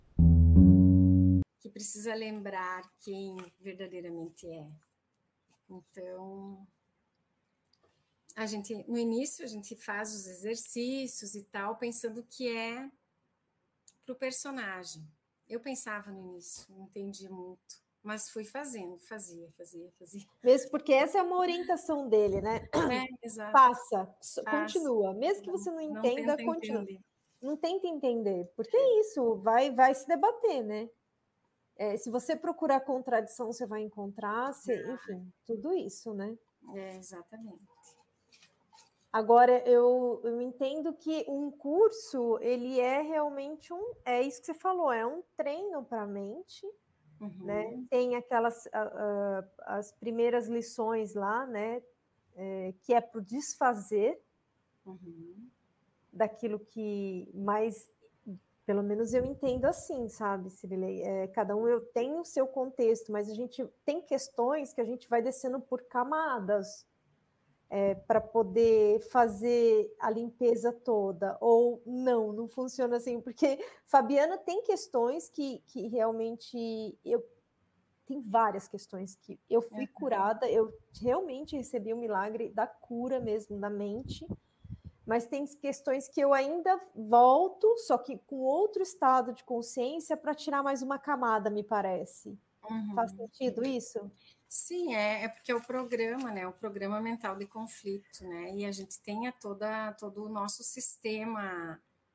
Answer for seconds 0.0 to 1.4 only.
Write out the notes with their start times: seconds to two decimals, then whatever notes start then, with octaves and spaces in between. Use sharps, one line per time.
0.19 E2
0.56 F#2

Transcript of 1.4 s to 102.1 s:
que precisa lembrar quem verdadeiramente é. Então, a gente no início a gente faz os exercícios e tal, pensando que é para o personagem. Eu pensava no início, não entendi muito. Mas fui fazendo, fazia, fazia, fazia. Mesmo porque essa é uma orientação dele, né? É, exato. Passa, continua. Mesmo que você não entenda, não continua. Entender. Não tenta entender, porque é isso, vai, vai se debater, né? É, se você procurar contradição, você vai encontrar, você, ah. enfim, tudo isso, né? É, exatamente. Agora, eu, eu entendo que um curso, ele é realmente um, é isso que você falou, é um treino para a mente, Uhum. Né? Tem aquelas uh, uh, as primeiras lições lá, né? É, que é para o desfazer uhum. daquilo que mais, pelo menos eu entendo assim, sabe, Cirilei? É, cada um eu tem o seu contexto, mas a gente tem questões que a gente vai descendo por camadas é, para poder fazer a limpeza toda, ou não, não funciona assim, porque Fabiana tem questões que, que realmente eu tem várias questões que eu fui curada, eu realmente recebi o um milagre da cura mesmo da mente, mas tem questões que eu ainda volto, só que com outro estado de consciência para tirar mais uma camada, me parece. Uhum. Faz sentido isso? Sim, é, é porque é o programa, né? O programa mental de conflito, né? E a gente tenha toda, todo o nosso sistema